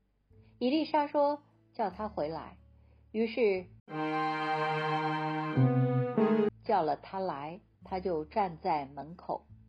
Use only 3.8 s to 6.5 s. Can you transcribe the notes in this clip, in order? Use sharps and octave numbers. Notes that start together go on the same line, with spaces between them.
D#3 G5 C6
C3 B3
D#3 G#3 A3 G#4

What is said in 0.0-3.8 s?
伊丽莎说：“叫他回来。”于是